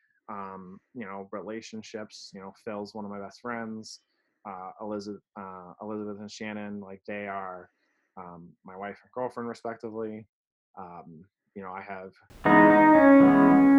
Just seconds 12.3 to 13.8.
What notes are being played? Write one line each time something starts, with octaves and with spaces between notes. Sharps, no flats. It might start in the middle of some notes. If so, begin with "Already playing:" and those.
E3 G#3 B3 D#4
D#4
C#4
E3 G#3 B3